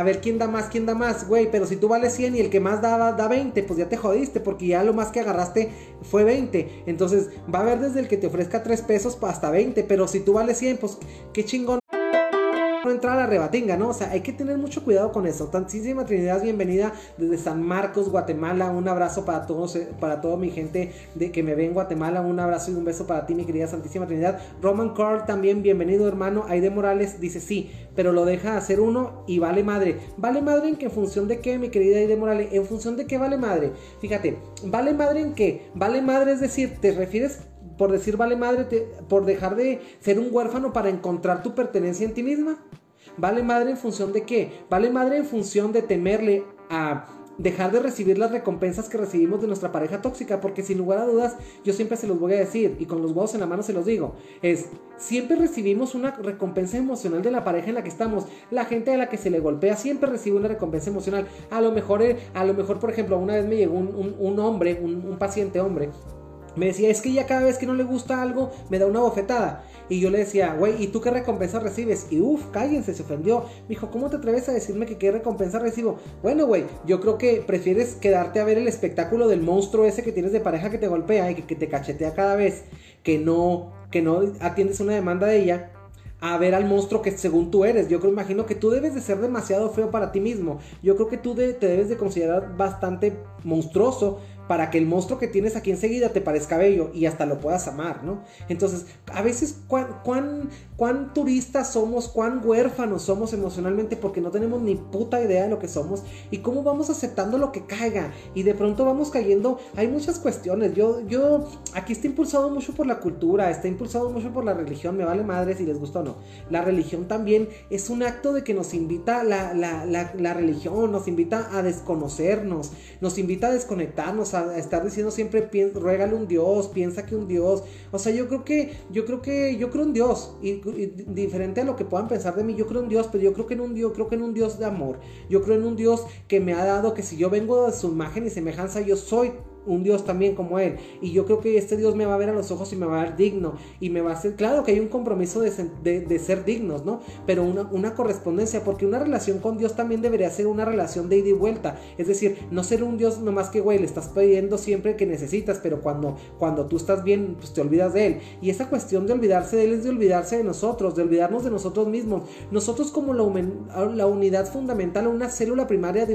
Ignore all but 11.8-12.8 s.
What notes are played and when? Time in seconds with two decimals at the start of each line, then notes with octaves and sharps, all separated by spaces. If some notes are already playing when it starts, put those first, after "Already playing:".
11.93 E4 G4
12.13 C5 E5
12.32 E4 G4
12.53 C5 E5